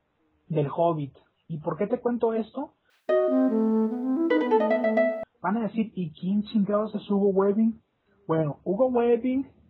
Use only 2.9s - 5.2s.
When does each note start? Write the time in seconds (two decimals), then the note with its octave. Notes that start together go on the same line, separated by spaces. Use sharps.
3.09 F#4 D#5
3.29 C4
3.50 A3
3.90 B3
4.03 C4
4.17 E4
4.30 D#4 B4
4.41 B4
4.43 B3
4.51 A4
4.57 A3 D#5
4.70 B3 E5
4.84 A3 E5
4.97 B3 E5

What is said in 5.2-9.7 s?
Van a decir, ¿y quién chingados es Hugo Webbing? Bueno, Hugo Webbing